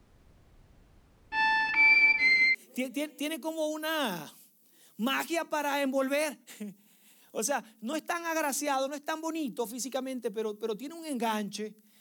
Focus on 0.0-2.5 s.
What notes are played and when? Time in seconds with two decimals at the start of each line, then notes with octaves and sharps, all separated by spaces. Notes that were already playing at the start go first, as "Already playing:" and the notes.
1.34 A5
1.76 D7
2.20 C7